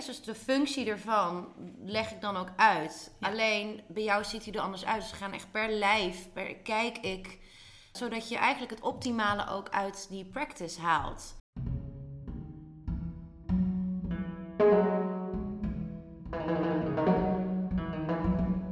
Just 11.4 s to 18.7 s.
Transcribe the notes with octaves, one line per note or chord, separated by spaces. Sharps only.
C3
C#3
D#3
E3
F#3
F#3
E3
G#3
F#3
G#3
E3
D#3
E3
D#3
E3
D#3
E3
D#3
D#3
C#3
D#3
F#3
F#3
F#3
E3
D#3
E3
F#3
F#3